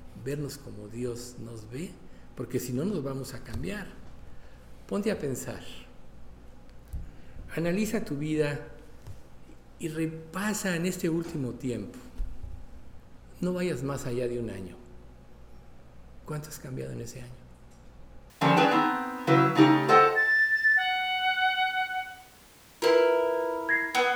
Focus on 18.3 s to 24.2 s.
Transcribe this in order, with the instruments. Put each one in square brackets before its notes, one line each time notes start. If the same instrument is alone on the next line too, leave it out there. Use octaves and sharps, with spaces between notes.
[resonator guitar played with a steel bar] D3 F3 G3 A#3 C#4 D4
C#4 G#4 B4 D5 G5 A5
B3 C4 D#4
C#3 F#3 E4 B4
C#3 A3 D#4 G4
F4 A4 C5 D#5 F#5 G5
[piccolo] A6
F#5
[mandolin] E4 A#4 [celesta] F4 B4
[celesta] G#6 A#6 C7
[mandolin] B3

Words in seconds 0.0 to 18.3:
vernos como Dios nos ve, porque si no nos vamos a cambiar. Ponte a pensar, analiza tu vida y repasa en este último tiempo. No vayas más allá de un año. ¿Cuánto has cambiado en ese año?